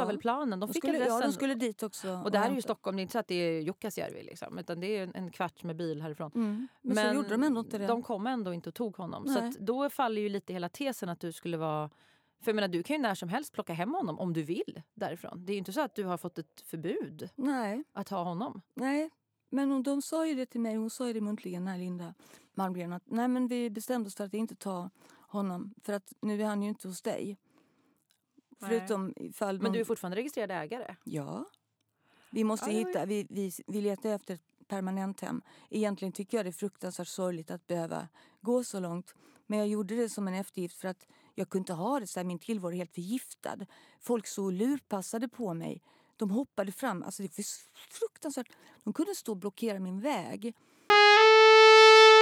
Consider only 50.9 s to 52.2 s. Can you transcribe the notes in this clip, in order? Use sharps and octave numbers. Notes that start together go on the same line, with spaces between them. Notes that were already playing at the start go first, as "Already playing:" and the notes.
Already playing: G#4
A4